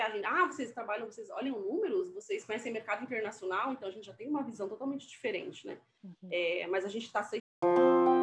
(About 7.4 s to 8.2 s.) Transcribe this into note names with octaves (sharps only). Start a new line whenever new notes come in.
F3
C4
G5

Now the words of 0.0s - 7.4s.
A gente, ah, vocês trabalham, vocês olham números, vocês conhecem mercado internacional, então a gente já tem uma visão totalmente diferente, né? Uhum. É, mas a gente está